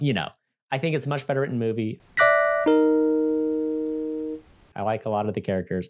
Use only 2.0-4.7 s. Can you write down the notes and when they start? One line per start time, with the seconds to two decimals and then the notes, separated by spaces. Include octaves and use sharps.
2.17 D5 E5 D6 F#6 A#6 B6
2.66 D#4 A#4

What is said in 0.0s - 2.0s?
You know, I think it's a much better written movie.